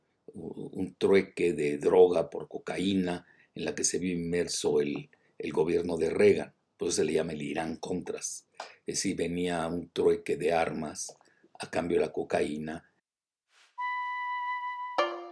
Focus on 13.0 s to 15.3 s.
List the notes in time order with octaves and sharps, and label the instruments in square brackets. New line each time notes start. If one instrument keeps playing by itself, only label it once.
[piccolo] B5
[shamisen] F4 D5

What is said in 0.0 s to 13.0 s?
un, trueque de droga por cocaína en la que se vio inmerso el, el gobierno de Reagan, por eso se le llama el Irán Contras. Es decir, venía un trueque de armas a cambio de la cocaína